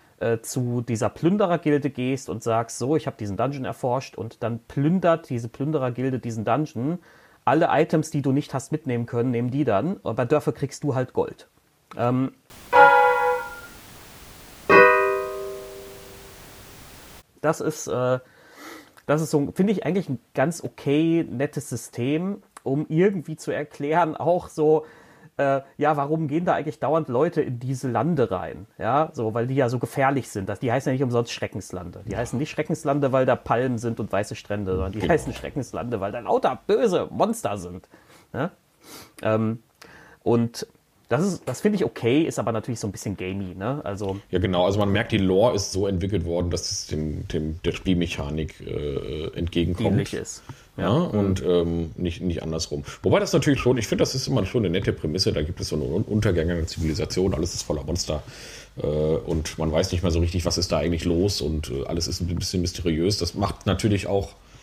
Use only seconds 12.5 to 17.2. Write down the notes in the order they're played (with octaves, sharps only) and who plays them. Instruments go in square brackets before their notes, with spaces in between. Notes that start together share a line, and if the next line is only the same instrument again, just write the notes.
[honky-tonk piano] B4 C#5 G#5 A#5 B5 F6
[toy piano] G4 [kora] B4 C5 D#5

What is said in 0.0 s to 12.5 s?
äh, zu dieser Plünderergilde gehst und sagst, so, ich habe diesen Dungeon erforscht und dann plündert diese Plünderergilde diesen Dungeon. Alle Items, die du nicht hast mitnehmen können, nehmen die dann, aber dafür kriegst du halt Gold. Ähm,